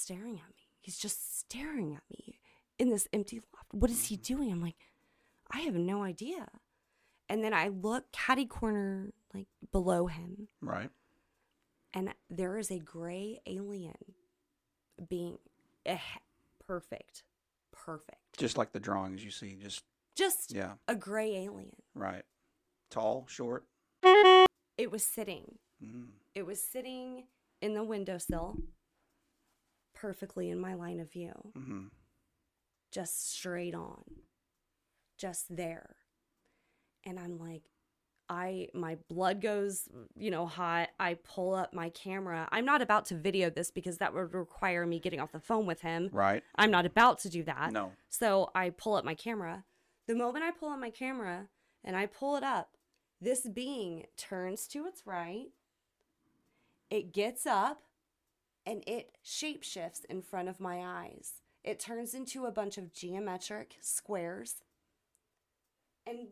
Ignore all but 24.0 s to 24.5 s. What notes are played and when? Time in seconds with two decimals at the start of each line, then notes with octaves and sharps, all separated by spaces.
24.05 F#4
24.14 G#4
24.24 F#4